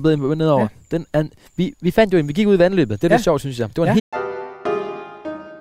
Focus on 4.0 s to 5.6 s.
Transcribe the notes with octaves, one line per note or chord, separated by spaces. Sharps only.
F#4 G4 B4 D#5 F5 A5
F4 G4 G#4 D#5
D#4